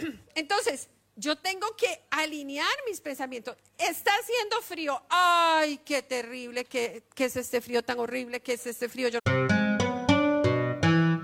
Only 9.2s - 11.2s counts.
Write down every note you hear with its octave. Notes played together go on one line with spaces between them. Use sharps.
C3
G#3
B3
D4
B2
E3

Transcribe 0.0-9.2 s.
entonces, yo tengo que alinear mis pensamientos. Está haciendo frío. Ay, qué terrible, qué, qué, es este frío tan horrible, qué es este frío, yo